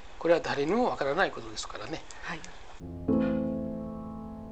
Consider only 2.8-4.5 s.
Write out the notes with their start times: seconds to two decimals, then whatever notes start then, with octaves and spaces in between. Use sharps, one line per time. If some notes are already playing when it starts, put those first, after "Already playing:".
Already playing: F2 E3
3.08 E3 A3 C4